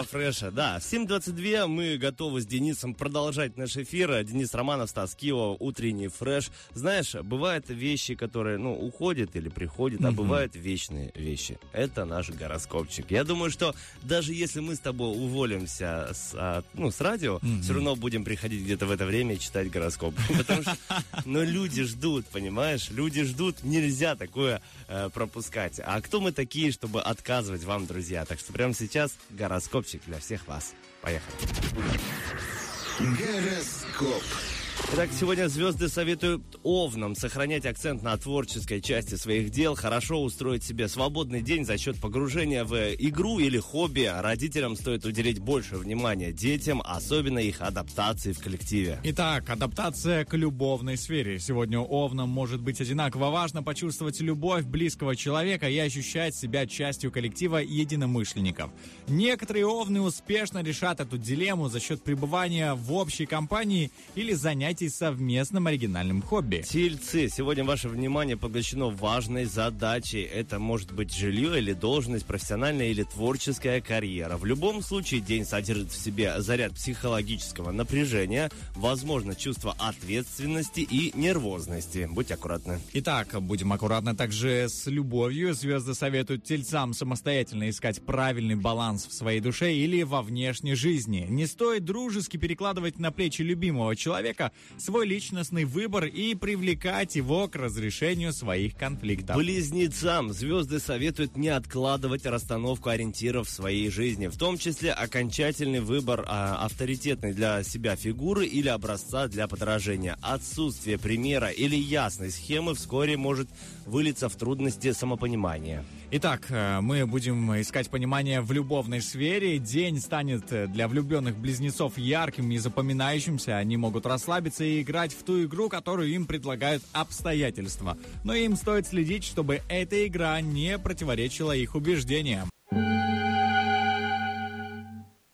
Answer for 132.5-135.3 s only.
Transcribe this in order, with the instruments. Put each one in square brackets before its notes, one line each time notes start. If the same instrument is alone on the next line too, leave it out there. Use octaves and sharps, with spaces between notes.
[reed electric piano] G2 A3 [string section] G#4 G5 F#6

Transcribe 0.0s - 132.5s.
фреша. Да, в 7.22 мы готовы с Денисом продолжать наш эфир. Денис Романов, Стас Кио, утренний фреш. Знаешь, бывают вещи, которые, ну, уходят или приходят, а бывают вечные вещи. Это наш гороскопчик. Я думаю, что даже если мы с тобой уволимся с, а, ну, с радио, все равно будем приходить где-то в это время и читать гороскоп. Потому что, ну, люди ждут, понимаешь? Люди ждут, нельзя такое э, пропускать. А кто мы такие, чтобы отказывать вам, друзья? Так что прямо сейчас гороскопчик для всех вас. Поехали. Гороскоп. Итак, сегодня звезды советуют овнам сохранять акцент на творческой части своих дел, хорошо устроить себе свободный день за счет погружения в игру или хобби. Родителям стоит уделить больше внимания детям, особенно их адаптации в коллективе. Итак, адаптация к любовной сфере. Сегодня овнам может быть одинаково важно почувствовать любовь близкого человека и ощущать себя частью коллектива единомышленников. Некоторые овны успешно решат эту дилемму за счет пребывания в общей компании или занятий совместным оригинальным хобби. Тельцы, сегодня ваше внимание поглощено важной задачей. Это может быть жилье или должность, профессиональная или творческая карьера. В любом случае день содержит в себе заряд психологического напряжения, возможно, чувство ответственности и нервозности. Будьте аккуратны. Итак, будем аккуратны также с любовью. Звезды советуют тельцам самостоятельно искать правильный баланс в своей душе или во внешней жизни. Не стоит дружески перекладывать на плечи любимого человека свой личностный выбор и привлекать его к разрешению своих конфликтов. Близнецам звезды советуют не откладывать расстановку ориентиров в своей жизни, в том числе окончательный выбор а, авторитетной для себя фигуры или образца для подражения. Отсутствие примера или ясной схемы вскоре может вылиться в трудности самопонимания. Итак, э, мы будем искать понимание в любовной сфере. День станет для влюбленных близнецов ярким и запоминающимся. Они могут расслабиться и играть в ту игру, которую им предлагают обстоятельства. Но им стоит следить, чтобы эта игра не противоречила их убеждениям.